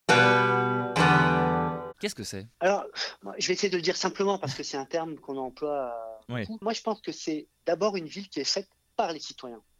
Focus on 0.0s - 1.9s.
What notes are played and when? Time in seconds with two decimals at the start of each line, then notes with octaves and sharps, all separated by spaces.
0.09 B2 G3 B3
0.96 E2 D3 G3 B3